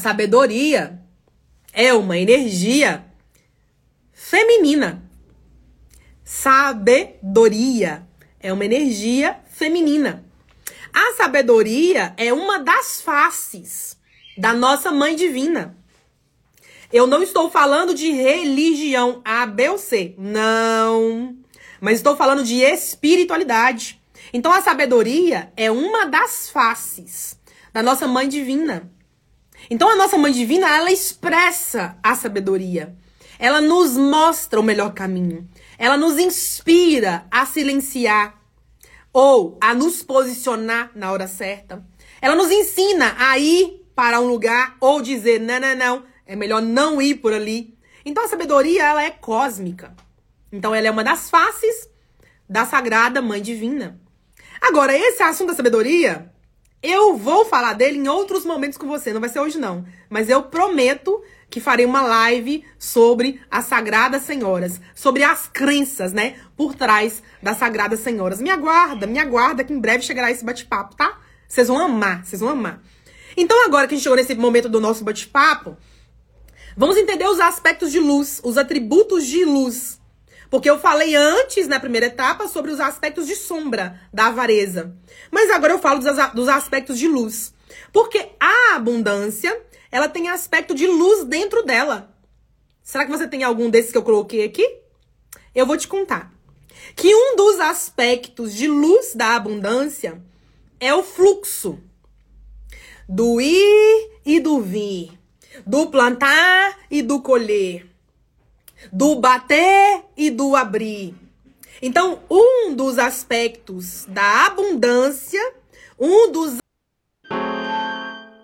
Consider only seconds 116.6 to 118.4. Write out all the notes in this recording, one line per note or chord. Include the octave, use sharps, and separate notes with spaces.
F#3 A3 C4 G#4 G6
A5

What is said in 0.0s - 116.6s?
sabedoria, é uma energia feminina. Sabedoria é uma energia feminina. A sabedoria é uma das faces da nossa mãe divina. Eu não estou falando de religião A, B ou C. Não. Mas estou falando de espiritualidade. Então a sabedoria é uma das faces da nossa mãe divina. Então a nossa mãe divina, ela expressa a sabedoria. Ela nos mostra o melhor caminho. Ela nos inspira a silenciar ou a nos posicionar na hora certa. Ela nos ensina a ir para um lugar ou dizer não, não, não, é melhor não ir por ali. Então a sabedoria ela é cósmica. Então ela é uma das faces da sagrada mãe divina. Agora esse assunto da sabedoria eu vou falar dele em outros momentos com você, não vai ser hoje não. Mas eu prometo que farei uma live sobre as Sagradas Senhoras, sobre as crenças, né, por trás das Sagradas Senhoras. Me aguarda, me aguarda que em breve chegará esse bate-papo, tá? Vocês vão amar, vocês vão amar. Então agora que a gente chegou nesse momento do nosso bate-papo, vamos entender os aspectos de luz, os atributos de luz. Porque eu falei antes, na primeira etapa, sobre os aspectos de sombra da avareza. Mas agora eu falo dos, dos aspectos de luz. Porque a abundância, ela tem aspecto de luz dentro dela. Será que você tem algum desses que eu coloquei aqui? Eu vou te contar. Que um dos aspectos de luz da abundância é o fluxo do ir e do vir, do plantar e do colher do bater e do abrir. Então, um dos aspectos da abundância, um dos